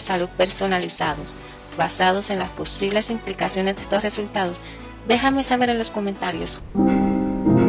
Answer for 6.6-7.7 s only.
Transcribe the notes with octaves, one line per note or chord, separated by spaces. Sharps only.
G3 C4 D#4
C3 F3 G#3 D#4 A#4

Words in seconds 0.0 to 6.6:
salud personalizados basados en las posibles implicaciones de estos resultados, déjame saber en los comentarios